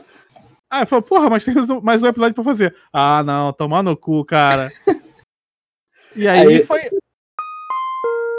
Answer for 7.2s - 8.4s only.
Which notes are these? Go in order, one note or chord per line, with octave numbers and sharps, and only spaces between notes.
D#6
C6
A#4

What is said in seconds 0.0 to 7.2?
Ah, falou, porra, mas tem mais um episódio pra fazer. Ah, não, tomar no cu, cara. E aí, Aí- foi.